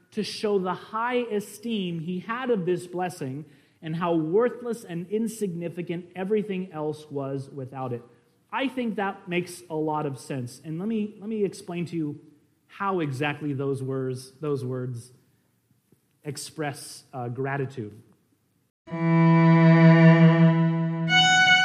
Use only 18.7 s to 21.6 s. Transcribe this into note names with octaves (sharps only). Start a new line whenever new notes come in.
E3
F#5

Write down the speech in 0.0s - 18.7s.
to show the high esteem he had of this blessing and how worthless and insignificant everything else was without it. I think that makes a lot of sense. And let me, let me explain to you how exactly those words, those words express uh, gratitude.